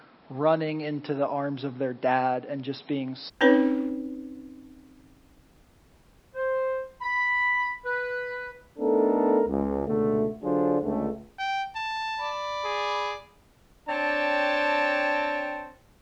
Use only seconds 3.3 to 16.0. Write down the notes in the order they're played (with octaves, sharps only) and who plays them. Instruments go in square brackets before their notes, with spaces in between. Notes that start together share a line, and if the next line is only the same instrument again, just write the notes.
[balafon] C4 C#4 D#4 B4 C#5
[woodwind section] C5
B5
B4
[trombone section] A3 B3 D4 D#4 A4 A#4
C#2
C#2 B2 D3 A3
D3 F#3 D4 F4 G#4 C5
C#2 D3 A3
[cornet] G5
A5
[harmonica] D5 B5
[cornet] G#4
[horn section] C4 D4 C#5 G5 A5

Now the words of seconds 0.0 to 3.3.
running into the arms of their dad and just being